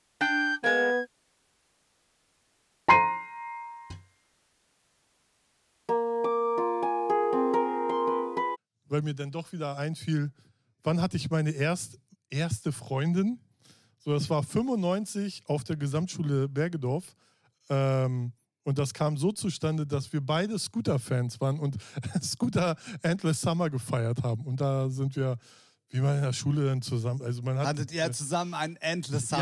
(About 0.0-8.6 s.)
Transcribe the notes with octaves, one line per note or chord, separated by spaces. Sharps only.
D4 G5 G6
G#3 A#3 B3 B4 G#6
A#5 C6 C7 D#7
A#3
D6
F4
G#5
G#4
C4
A#4
C6
B4
B4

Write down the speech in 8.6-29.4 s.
weil mir dann doch wieder einfiel, wann hatte ich meine erst, erste Freundin? So, das war 95 auf der Gesamtschule Bergedorf. Ähm, und das kam so zustande, dass wir beide Scooter-Fans waren und Scooter Endless Summer gefeiert haben. Und da sind wir, wie man in der Schule dann zusammen, also man hat. Hattet ihr zusammen ein Endless Summer?